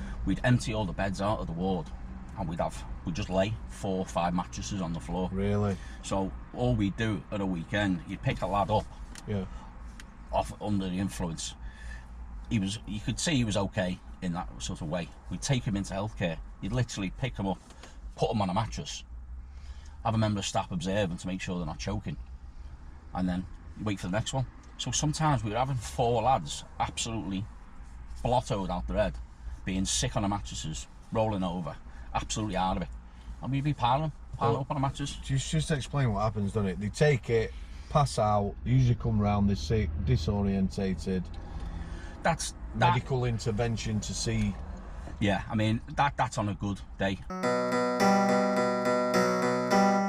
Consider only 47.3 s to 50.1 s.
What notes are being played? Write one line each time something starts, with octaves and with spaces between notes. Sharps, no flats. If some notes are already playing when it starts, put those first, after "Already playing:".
Already playing: F#3
B2
B2
B2 G3
B2
B2
B2
B2 F#3
B2
B2 G3